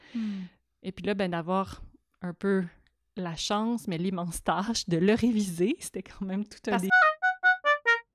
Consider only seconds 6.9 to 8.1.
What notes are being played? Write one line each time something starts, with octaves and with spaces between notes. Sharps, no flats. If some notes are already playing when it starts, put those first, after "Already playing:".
F#5
D#5
F#5
F#5
D5
A#4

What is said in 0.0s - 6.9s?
Hmm. Et puis là, ben, d'avoir un peu la chance, mais l'immense tâche de le réviser, c'était quand même tout un Parce que-